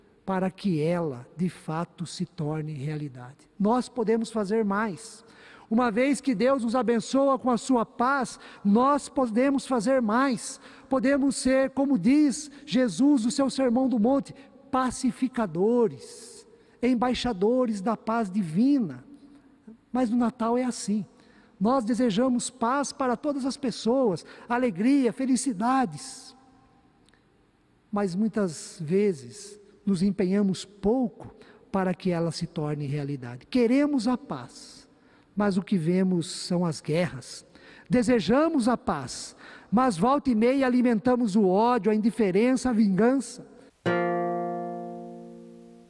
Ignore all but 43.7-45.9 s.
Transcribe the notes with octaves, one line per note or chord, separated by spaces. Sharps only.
F3 A#3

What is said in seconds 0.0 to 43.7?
para que ela, de fato, se torne realidade. Nós podemos fazer mais. Uma vez que Deus nos abençoa com a sua paz, nós podemos fazer mais. Podemos ser, como diz Jesus no seu Sermão do Monte, pacificadores, embaixadores da paz divina. Mas no Natal é assim. Nós desejamos paz para todas as pessoas, alegria, felicidades. Mas muitas vezes nos empenhamos pouco para que ela se torne realidade. Queremos a paz mas o que vemos são as guerras. Desejamos a paz, mas volta e meia alimentamos o ódio, a indiferença, a vingança,